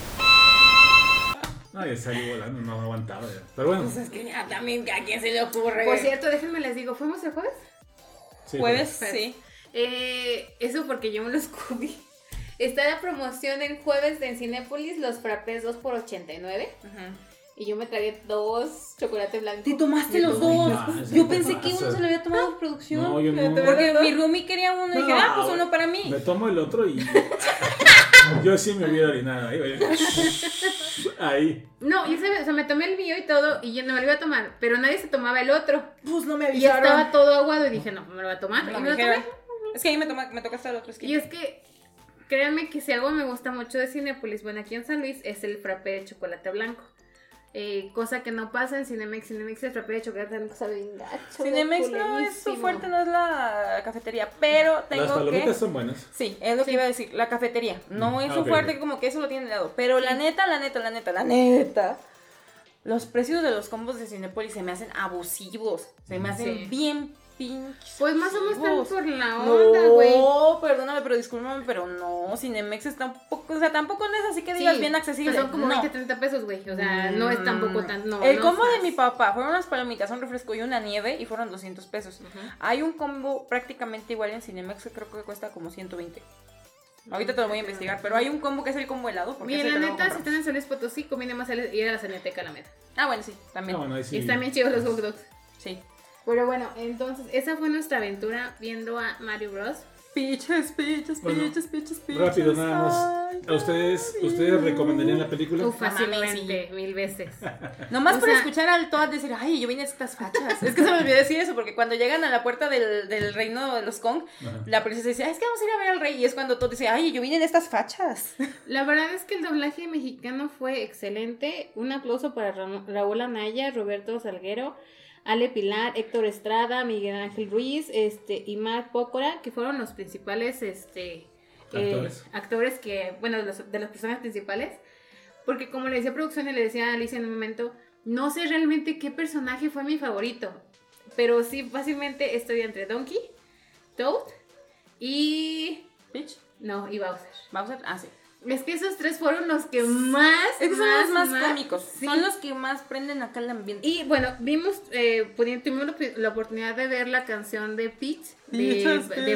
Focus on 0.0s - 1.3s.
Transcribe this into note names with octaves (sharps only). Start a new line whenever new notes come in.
C6 E6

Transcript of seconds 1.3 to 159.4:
No, ya salí volando, no aguantaba ya. Pero bueno, Pues es que ya también, ¿a quién se le ocurre? Por cierto, déjenme les digo, ¿fuimos el jueves? sí, Jueves, Jueves. sí. Eh, eso porque yo me los comí. Está la promoción en jueves de Cinépolis, los frappés 2 por 89 Y yo me tragué dos chocolate blanco. Te tomaste los dos. ya, Yo pensé que uno pasas. se lo había tomado en producción. No, yo no. Porque mi roomie quería uno y dije, ah, pues uno para mí. Me tomo el otro y. Yo sí me hubiera orinado ahí. Ahí. No, yo sabía, o sea, me tomé el mío y todo y yo no me lo iba a tomar, pero nadie se tomaba el otro. Pues no me Y estaba todo aguado y dije, no, me lo voy a tomar. No y me lo tomé. Es que ahí me, toma, me toca hasta el otro esquina. Y es que, créanme que si algo me gusta mucho de Cinépolis, bueno, aquí en San Luis, es el frappé de chocolate blanco. Eh, cosa que no pasa en Cinemex. Cinemex el frappé de chocolate blanco sabe bien gacho. Cinemex no es su fuerte, no es la cafetería, pero tengo Las palomitas que... son buenas. Sí, es lo que iba a decir, la cafetería. No Mm, es ah, su fuerte, como que eso lo tiene de lado. Pero la neta, la neta, la neta, la neta. Los precios de los combos de Cinepolis se me hacen abusivos. Se me hacen Sí. bien pinches. Pues más o menos están por la onda, güey. No, perdóname, pero discúlpame, pero no. Cinemex está un poco, o sea, tampoco no es así que digas Sí, bien accesible. pues son como no. 20, 30 pesos, güey. O sea, no es tampoco tan. No, el no combo de mi papá fueron unas palomitas, un refresco y una nieve y fueron 200 pesos. Hay un combo prácticamente igual en Cinemex que creo que cuesta como 120. Ahorita te lo voy a investigar, pero hay un combo que es el combo helado. porque Miren, ese la neta, si están en San Luis Potosí, conviene más ir a la Cineteca, la meta. Ah, bueno, sí, también. Bueno, ahí sí. Y están bien chidos los hot dogs. Sí. Pero bueno, entonces, esa fue nuestra aventura viendo a Mario Bros. Piches, piches, Bueno, piches, piches, piches. Rápido, nada más. ¿A ustedes, ustedes recomendarían la película? Uf, fácilmente, mil veces. Nomás O por sea- escuchar al Toad decir, ay, yo vine a estas fachas. es que se me olvidó decir eso, porque cuando llegan a la puerta del, del reino de los Kong, Ajá. la princesa dice, "Ah, es que vamos a ir a ver al rey. Y es cuando Toad dice, ay, yo vine en estas fachas. La verdad es que el doblaje mexicano fue excelente. Un aplauso para Ra- Raúl Anaya, Roberto Salguero, Ale Pilar, Héctor Estrada, Miguel Ángel Ruiz, este, y Marc Pócora, que fueron los principales este, eh, Actores. actores que, bueno, de los, de las personas principales. Porque como le decía a producción y le decía a Alicia en un momento, no sé realmente qué personaje fue mi favorito. Pero sí, fácilmente estoy entre Donkey, Toad y... Peach, No, y Bowser. Bowser, ah, sí. Es que esos tres fueron los que más. Es que son los más, cómicos. sí. Son los que más prenden acá el ambiente. Y bueno, vimos, eh, tuvimos la, oportunidad de ver la canción de Peach, de, de